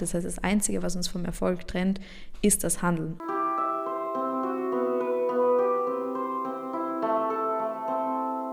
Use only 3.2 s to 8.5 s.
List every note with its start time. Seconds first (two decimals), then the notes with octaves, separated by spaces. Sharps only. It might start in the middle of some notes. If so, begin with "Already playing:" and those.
Already playing: E4
3.28 G4
3.58 E5
3.86 C5
4.15 C4
4.43 F#4
4.72 B3
5.00 B4
5.29 B3
5.58 G4
5.87 C4
6.15 C5
6.45 C4
6.73 E4
7.02 A3
7.30 A4
7.60 A3
7.88 C4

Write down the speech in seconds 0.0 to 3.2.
Das heißt, das Einzige, was uns vom Erfolg trennt, ist das Handeln.